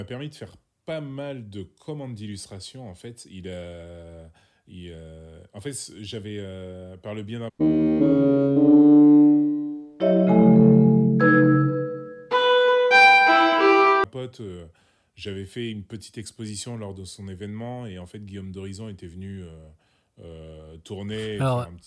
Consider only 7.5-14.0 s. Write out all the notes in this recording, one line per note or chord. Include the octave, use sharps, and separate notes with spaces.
D#2
C#3
D3
F#3 E4 G4 C#5 D#5 E5
C#3 F3 A3 A4 G#5
A4
C#3 D#4 B4 E6 G#6
B4
G5
E4
G4